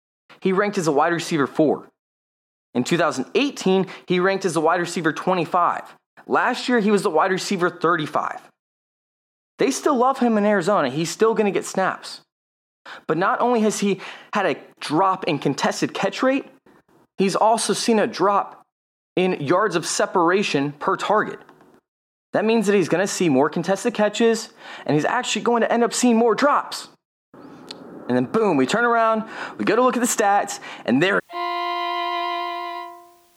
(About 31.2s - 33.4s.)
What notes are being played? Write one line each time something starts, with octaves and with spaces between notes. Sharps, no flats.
F4 B5